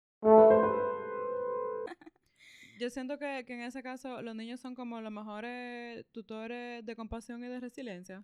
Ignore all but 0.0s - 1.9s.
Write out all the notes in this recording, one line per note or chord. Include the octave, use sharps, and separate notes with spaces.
A3 A4
B4
C5
B4